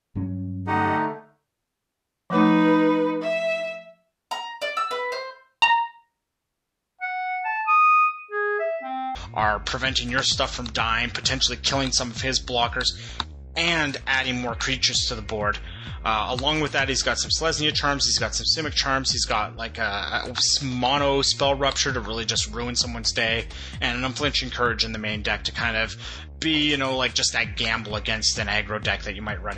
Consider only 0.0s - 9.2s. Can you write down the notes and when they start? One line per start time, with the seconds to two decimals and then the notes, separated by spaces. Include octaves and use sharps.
0.15 G2 F#3 C#4
0.67 D3 A3 D#4 G4 D#5 F#5
2.30 F3 A3 D#4 B4
3.22 E5
4.31 A#5
4.62 D5
4.77 E6
4.91 B4
5.12 C5
5.62 A#5
7.01 F#5
7.45 A5
7.67 D#6
8.31 G#4
8.59 E5
8.83 C4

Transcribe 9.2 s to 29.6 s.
are preventing your stuff from dying, potentially killing some of his blockers and adding more creatures to the board. Uh, along with that, he's got some Selesnya charms, he's got some Simic charms, he's got like a, a, mono spell rupture to really just ruin someone's day, and an unflinching courage in the main deck to kind of be, you know, like just that gamble against an aggro deck that you might run